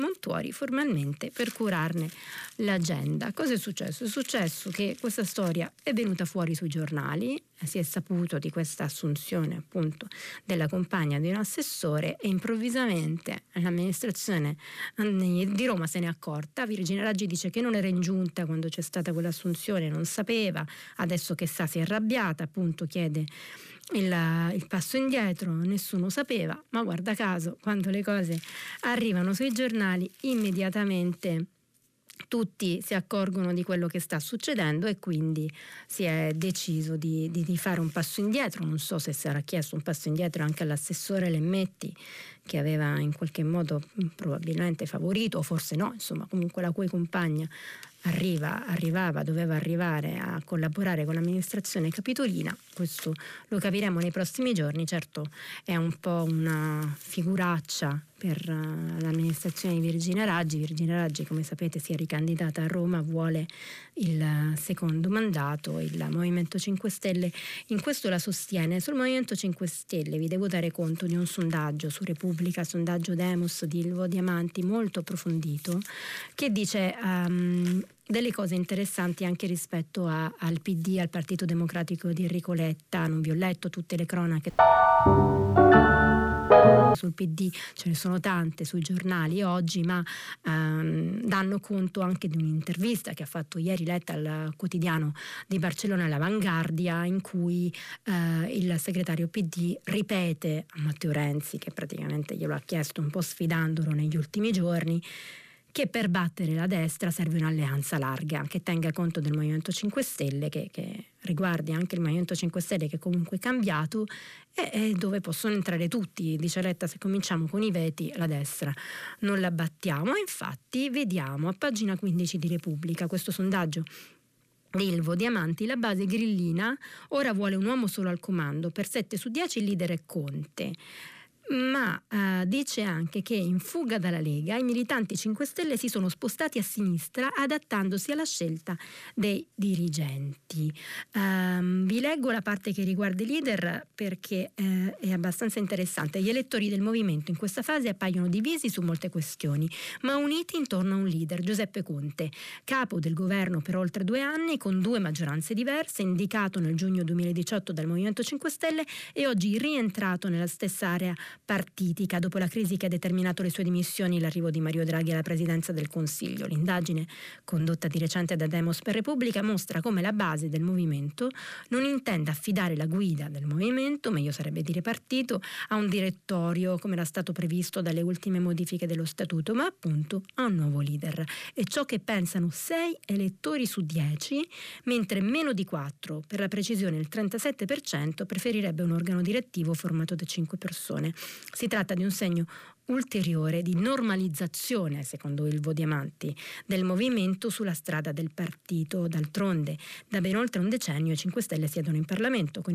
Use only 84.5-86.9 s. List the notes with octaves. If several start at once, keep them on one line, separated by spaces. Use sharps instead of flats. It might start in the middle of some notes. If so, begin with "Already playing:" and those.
E5 F#5 A5 A#5 D6
C#2 G2 G3
D4 F#4 F5
D2 A3 A5 E6 F#6 A6
G#4 B4 D#5 F5 F#5 G#5
B2 A3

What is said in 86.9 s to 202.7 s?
sul PD, ce ne sono tante sui giornali oggi, ma ehm, danno conto anche di un'intervista che ha fatto ieri Letta al quotidiano di Barcellona, l'Avanguardia, in cui eh, il segretario PD ripete a Matteo Renzi, che praticamente glielo ha chiesto un po' sfidandolo negli ultimi giorni, che per battere la destra serve un'alleanza larga che tenga conto del Movimento 5 Stelle, che, che riguardi anche il Movimento 5 Stelle che è comunque è cambiato e, e, dove possono entrare tutti. Dice Letta se cominciamo con i veti la destra non la battiamo. Infatti vediamo a pagina 15 di Repubblica questo sondaggio Ilvo Diamanti, la base grillina ora vuole un uomo solo al comando, per 7 su 10 il leader è Conte ma eh, dice anche che in fuga dalla Lega i militanti 5 Stelle si sono spostati a sinistra adattandosi alla scelta dei dirigenti. Um, vi leggo la parte che riguarda i leader perché eh, è abbastanza interessante. Gli elettori del movimento in questa fase appaiono divisi su molte questioni, ma uniti intorno a un leader, Giuseppe Conte, capo del governo per oltre due anni con due maggioranze diverse, indicato nel giugno 2018 dal Movimento 5 Stelle e oggi rientrato nella stessa area partitica dopo la crisi che ha determinato le sue dimissioni e l'arrivo di Mario Draghi alla presidenza del Consiglio. L'indagine condotta di recente da Demos per Repubblica mostra come la base del movimento non intenda affidare la guida del movimento, meglio sarebbe dire partito, a un direttorio come era stato previsto dalle ultime modifiche dello statuto, ma appunto a un nuovo leader. E ciò che pensano 6 elettori su 10, mentre meno di 4, per la precisione il 37%, preferirebbe un organo direttivo formato da 5 persone. Si tratta di un segno ulteriore di normalizzazione, secondo Ilvo Diamanti, del movimento sulla strada del partito. D'altronde, da ben oltre un decennio i 5 Stelle siedono in Parlamento con